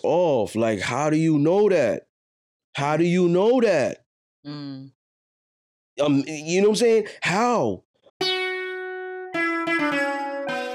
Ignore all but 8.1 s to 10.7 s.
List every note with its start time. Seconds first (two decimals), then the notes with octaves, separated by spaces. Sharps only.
8.21 F#4
9.34 E4
9.67 E4
9.79 D4
9.92 C#4
10.48 B3